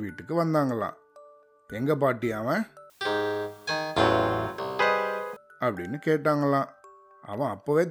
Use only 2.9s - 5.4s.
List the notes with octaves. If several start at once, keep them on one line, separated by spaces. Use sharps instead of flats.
G#2 G4
D#3 G#5
A1 E2 F#3 C4 F4
C2
G3 G#4 B4 C5 D#5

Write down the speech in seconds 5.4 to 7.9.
அப்படின்னு கேட்டாங்களாம். அவன் அப்போவே